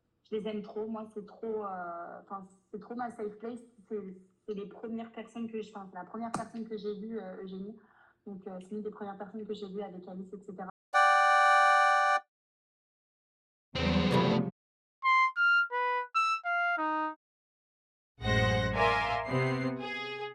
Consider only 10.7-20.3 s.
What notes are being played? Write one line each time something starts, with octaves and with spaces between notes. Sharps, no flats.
D5 F#5 G5
E2 C#3 F#3 G3 B3 C4
E2 G2 C3 F3 A3
C6
F6
B4
E6
F5
D#4
A1 F#2 G#3 C5 F#5 A#6
A#4 D5 E5 F5 G#5 C6
C3 B3 C4 C7
G#4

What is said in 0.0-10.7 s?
je les aime trop. Moi, c'est trop, enfin, c'est trop ma safe place. C'est les premières personnes que je, la première personne que j'ai lue, Eugénie. Donc, c'est une des premières personnes que j'ai lues avec Alice, etc.